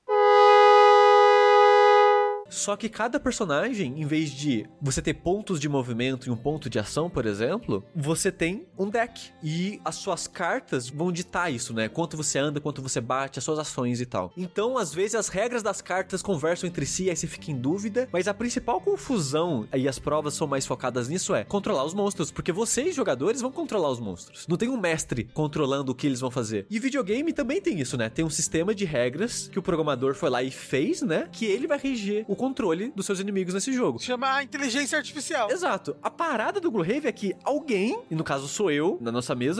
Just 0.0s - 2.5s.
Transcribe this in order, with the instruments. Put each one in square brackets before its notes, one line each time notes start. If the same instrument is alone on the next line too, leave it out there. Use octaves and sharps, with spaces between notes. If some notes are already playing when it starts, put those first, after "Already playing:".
[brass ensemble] G#4 B4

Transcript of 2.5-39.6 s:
Só que cada personagem, em vez de você ter pontos de movimento e um ponto de ação, por exemplo, você tem um deck. E as suas cartas vão ditar isso, né? Quanto você anda, quanto você bate, as suas ações e tal. Então, às vezes, as regras das cartas conversam entre si, aí você fica em dúvida. Mas a principal confusão, e as provas são mais focadas nisso, é controlar os monstros. Porque vocês, jogadores, vão controlar os monstros. Não tem um mestre controlando o que eles vão fazer. E videogame também tem isso, né? Tem um sistema de regras que o programador foi lá e fez, né? Que ele vai reger o controle dos seus inimigos nesse jogo. Chama a inteligência artificial. Exato. A parada do Gloomhaven é que alguém, e no caso sou eu, na nossa mesa,